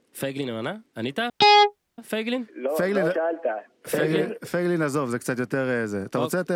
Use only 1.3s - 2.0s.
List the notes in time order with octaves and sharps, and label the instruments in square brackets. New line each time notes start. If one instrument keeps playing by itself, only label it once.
[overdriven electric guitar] G#4